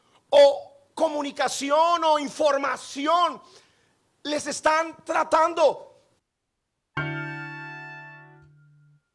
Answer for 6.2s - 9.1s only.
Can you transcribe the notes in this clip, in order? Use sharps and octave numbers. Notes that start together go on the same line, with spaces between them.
D3 D4 E4 F#4 A5 F6 G6 C#7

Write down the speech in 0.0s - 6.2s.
o comunicación o información les están tratando